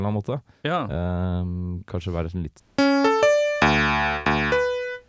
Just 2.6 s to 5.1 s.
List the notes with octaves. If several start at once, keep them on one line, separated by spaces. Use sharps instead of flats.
C#4
A4
D5
D2
D2
B4